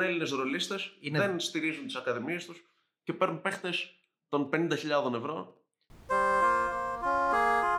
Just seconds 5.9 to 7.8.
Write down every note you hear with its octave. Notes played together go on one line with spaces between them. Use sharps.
G3 C5
A#3 F4
A#3
C#4 F4
A#3 G#4
F4